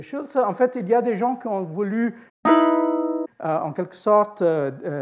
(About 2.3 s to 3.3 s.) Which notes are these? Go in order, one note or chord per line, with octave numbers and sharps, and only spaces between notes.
D#4 E4 B4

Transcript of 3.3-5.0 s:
euh, en quelque sorte,